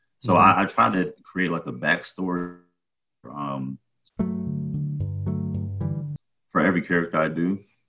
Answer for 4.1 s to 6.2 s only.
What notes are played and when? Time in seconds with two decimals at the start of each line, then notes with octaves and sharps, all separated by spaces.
4.19 G2 F#3 A3
4.46 D3
4.74 D3
5.00 G2
5.27 D3 F#3 A3
5.54 G2
5.81 D3 E3 G3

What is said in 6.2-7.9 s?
for every character I do,